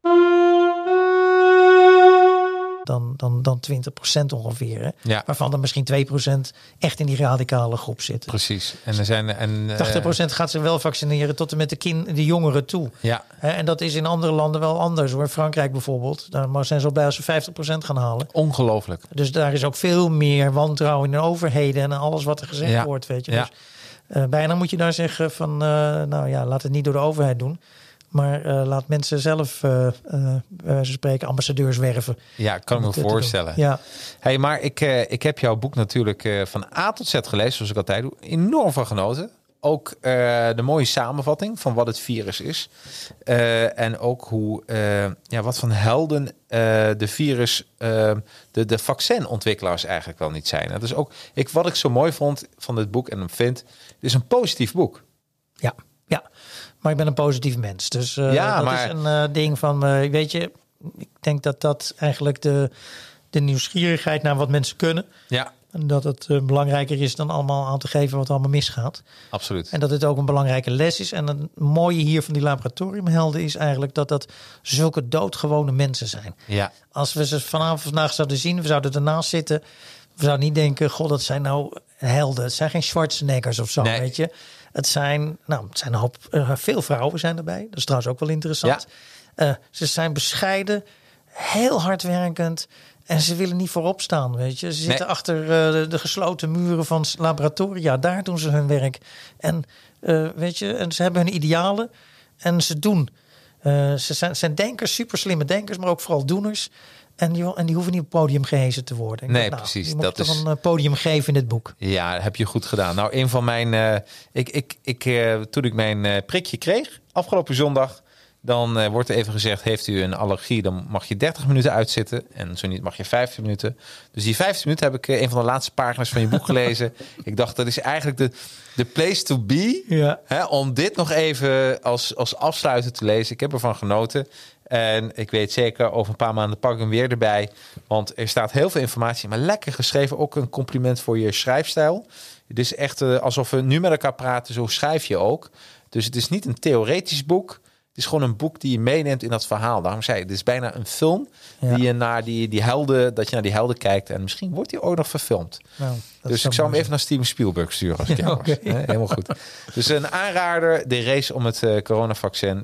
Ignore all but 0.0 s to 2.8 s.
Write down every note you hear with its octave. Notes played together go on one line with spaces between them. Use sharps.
F4
F#4